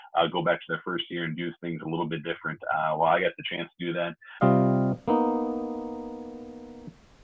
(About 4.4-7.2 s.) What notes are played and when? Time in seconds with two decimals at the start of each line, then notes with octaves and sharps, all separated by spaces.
4.41 C3 G3 F4 D#5 F5
5.08 A#3 B3 D#4